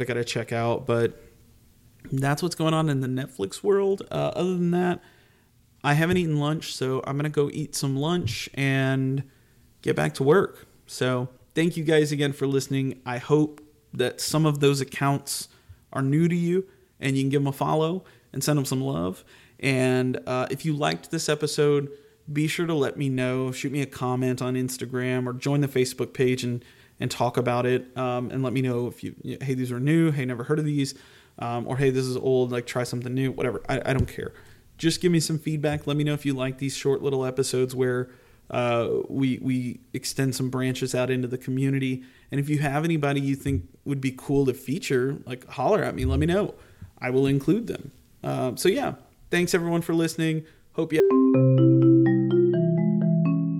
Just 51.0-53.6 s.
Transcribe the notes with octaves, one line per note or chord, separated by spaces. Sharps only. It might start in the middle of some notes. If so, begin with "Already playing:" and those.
Already playing: G4
C4
C3
E4
E4
G3
F4
E3
G#3
E3
C#4